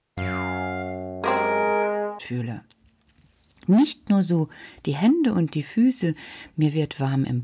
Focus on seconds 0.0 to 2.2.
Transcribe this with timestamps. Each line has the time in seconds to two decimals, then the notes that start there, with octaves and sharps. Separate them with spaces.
0.17 F#2 F5
1.24 G#3 C4 G4 G#4 A#4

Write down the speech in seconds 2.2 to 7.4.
fühle. Nicht nur so die Hände und die Füße, mir wird warm im